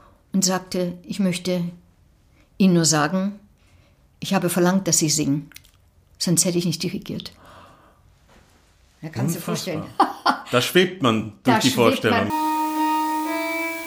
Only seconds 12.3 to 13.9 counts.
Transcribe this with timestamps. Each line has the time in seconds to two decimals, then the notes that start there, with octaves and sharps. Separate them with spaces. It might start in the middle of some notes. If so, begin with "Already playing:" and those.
Already playing: D#4
12.73 D#4
13.25 E4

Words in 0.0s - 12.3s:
und sagte, ich möchte Ihnen nur sagen, ich habe verlangt, dass Sie singen. Sonst hätte ich nicht dirigiert. Da kannst du dir vorstellen. Da schwebt man durch Da die schwebt Vorstellung.